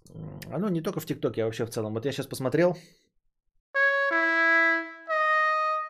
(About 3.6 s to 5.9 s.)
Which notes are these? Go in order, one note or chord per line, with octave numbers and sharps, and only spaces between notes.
C#5
E4
D#5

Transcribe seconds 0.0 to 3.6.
Ну, не только в ТикТоке, а вообще в целом. Вот я сейчас посмотрел